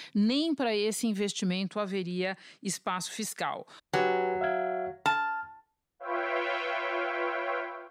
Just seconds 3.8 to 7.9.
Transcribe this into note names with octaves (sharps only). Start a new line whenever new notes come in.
F#3 G4 B4 G#5
E5 F5 G#6
A5 F6
F4 B4 C#5 E5 F5 G5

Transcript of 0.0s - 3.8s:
nem para esse investimento haveria espaço fiscal.